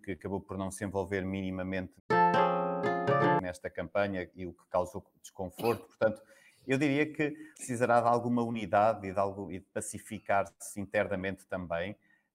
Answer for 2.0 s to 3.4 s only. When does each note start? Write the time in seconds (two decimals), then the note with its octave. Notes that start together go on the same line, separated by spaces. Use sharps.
2.10 F3 A4
2.34 C4 C#4 G#4
2.83 F4 G#4
3.07 C#3 D5
3.20 D3 F3 A4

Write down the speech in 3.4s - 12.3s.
nesta campanha e o que causou desconforto, portanto eu diria que precisará de alguma unidade e de, algo, e de pacificar-se internamente também,